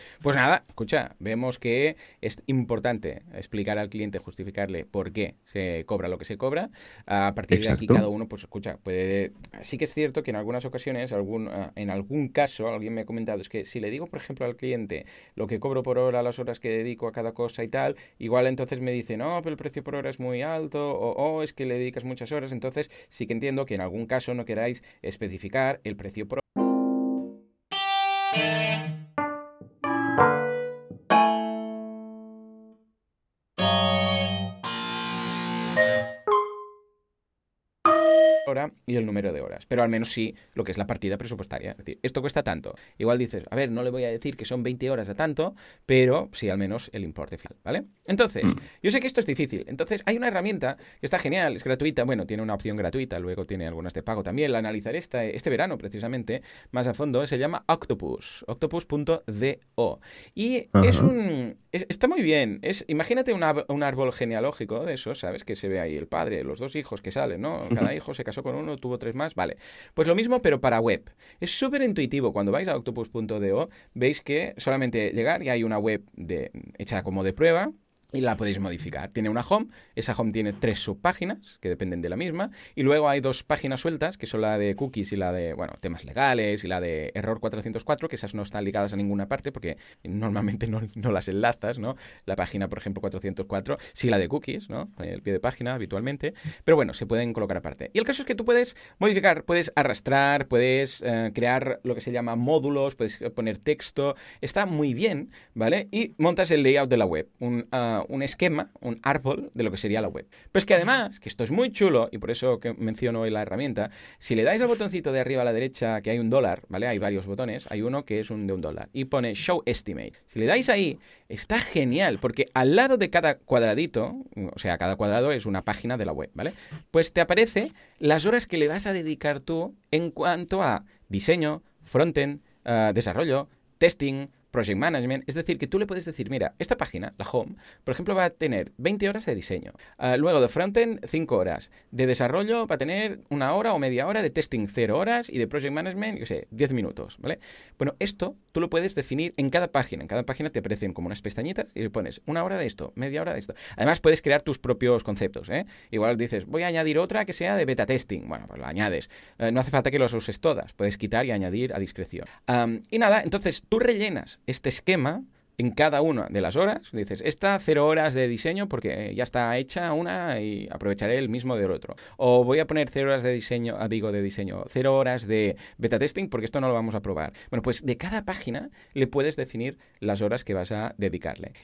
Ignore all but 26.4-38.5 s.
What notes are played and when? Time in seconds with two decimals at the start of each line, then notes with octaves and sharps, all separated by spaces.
26.56 G#3 C4 E4 F4 A#4 D5
27.73 G4
28.33 D#3 A3
29.18 D4
29.84 A#2 C#4 E4 D5
30.18 D3 A#3 B4
31.10 A3 E4 G#5
33.59 G2 F#3 C#5 D#5 A#5
34.64 F3 A#3
35.76 A#2 C5 D#5 A#6
36.27 G#4 C6
37.86 E4 D#5 D#6